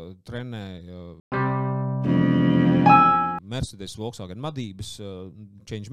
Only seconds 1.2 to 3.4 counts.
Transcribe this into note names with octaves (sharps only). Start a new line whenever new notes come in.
C3 G3
E1 F2
G#5 E6